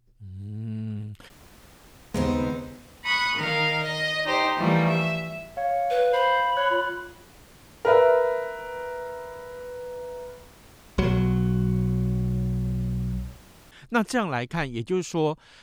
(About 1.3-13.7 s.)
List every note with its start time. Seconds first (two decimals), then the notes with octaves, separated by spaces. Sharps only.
2.14 D#2 C#3 G#3 B3 C4 D#4 C5
3.03 B5 C#6 D#6 F#6
3.35 D#3 A#4 F5
3.82 D#5
4.24 D#4 G4 C5
4.56 E3 F3 G3 A3 A#3
4.87 E5
5.57 C#5 F5
5.90 B4
6.13 C5 B5
6.57 C#5 F#6
6.71 F4
7.85 A#4 B4 E5
10.98 B1 F#3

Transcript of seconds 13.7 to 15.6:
那这样来看，也就是说。